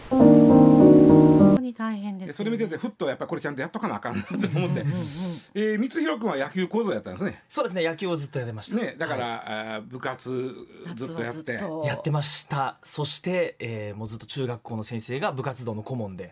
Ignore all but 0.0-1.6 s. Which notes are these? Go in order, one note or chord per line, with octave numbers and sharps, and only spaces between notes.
C4
D#3 A#3 D4
D#3 C4 D#4
D#3 D4 F#4
D#3
G3